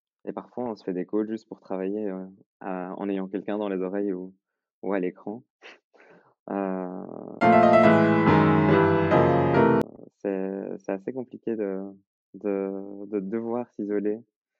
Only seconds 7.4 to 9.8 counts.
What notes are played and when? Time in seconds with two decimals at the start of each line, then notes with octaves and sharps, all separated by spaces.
7.41 A#2 F3 A3 F5
7.52 E5
7.63 D#5
7.73 E5
7.83 A2 E3 G#3 E5
8.26 F#2 D#3 G#3
8.69 G2 E3 G3
9.11 F#2 C#3 F3 A#3 D#5
9.53 C3 E3 A3 A#4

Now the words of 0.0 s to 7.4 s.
et parfois on se fait des calls juste pour travailler euh, à, en ayant quelqu'un dans les oreilles ou, ou à l'écran. Euh,